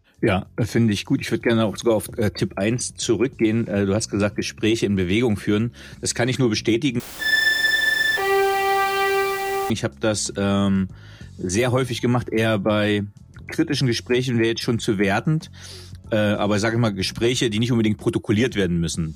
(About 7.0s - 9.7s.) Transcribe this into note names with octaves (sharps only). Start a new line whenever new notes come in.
A6
G4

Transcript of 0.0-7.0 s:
Ja, finde ich gut. Ich würde gerne auch sogar auf äh, Tipp 1 zurückgehen. Äh, du hast gesagt, Gespräche in Bewegung führen. Das kann ich nur bestätigen.